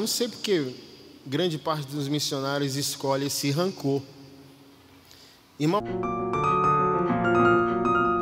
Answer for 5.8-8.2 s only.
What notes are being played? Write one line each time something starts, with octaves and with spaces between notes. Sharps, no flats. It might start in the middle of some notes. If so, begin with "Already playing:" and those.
Already playing: A#2
F#3
A#2 D6
F#3
D3 D6
D#6
F#3
D3 D#6
F#3
F3
A#2
F3 F6
A#2 D#6
F6
A#2
F#3
A#2 D#6
F6
A#2
D#6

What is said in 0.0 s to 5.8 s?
não sei porque grande parte dos missionários escolhe esse rancor. Irmão,